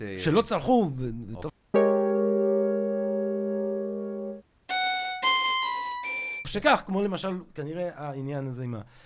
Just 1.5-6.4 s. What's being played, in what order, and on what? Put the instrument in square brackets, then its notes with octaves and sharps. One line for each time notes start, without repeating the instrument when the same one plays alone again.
[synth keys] G#3 G4 A#4 C#5
[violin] F#5
C6
B5
D7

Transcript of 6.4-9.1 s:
שכך, כמו למשל כנראה העניין הזה עם